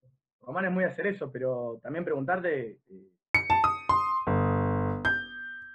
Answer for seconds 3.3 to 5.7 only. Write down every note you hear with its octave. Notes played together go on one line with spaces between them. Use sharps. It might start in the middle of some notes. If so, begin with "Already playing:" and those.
C#7
A5
D#6
C6
G1
G6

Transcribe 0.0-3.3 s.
Román, es muy, hacer eso, pero también preguntarte eh,